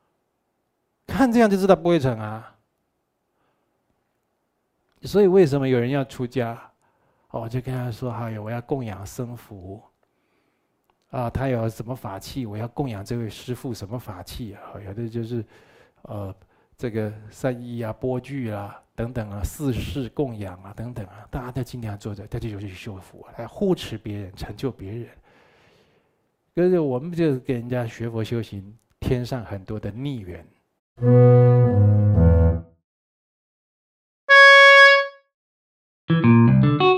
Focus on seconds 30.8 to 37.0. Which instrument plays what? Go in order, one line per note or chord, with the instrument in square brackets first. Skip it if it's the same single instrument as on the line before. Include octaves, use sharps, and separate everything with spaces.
[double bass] B2 B3
G#2
E2
[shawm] C#5
[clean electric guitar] E3
A#2
C2
D3
F#4